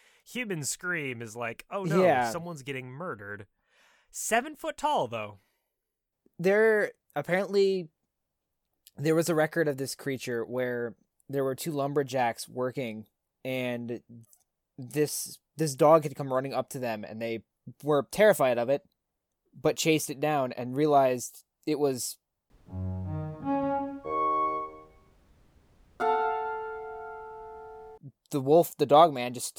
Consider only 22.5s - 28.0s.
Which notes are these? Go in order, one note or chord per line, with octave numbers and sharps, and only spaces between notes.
F#2
D#3
C#4
D#2 C#6
A4 F5 F#5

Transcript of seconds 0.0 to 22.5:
human scream is like, oh no, Yeah. someone's getting murdered. Seven foot tall, though. There apparently there was a record of this creature where there were two lumberjacks working and this this dog had come running up to them and they were terrified of it but chased it down and realized it was